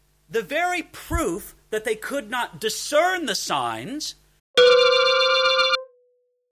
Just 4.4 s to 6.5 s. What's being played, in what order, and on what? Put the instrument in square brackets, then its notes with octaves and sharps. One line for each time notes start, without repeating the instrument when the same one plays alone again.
[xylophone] B4 [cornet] C5 [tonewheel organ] D6 F6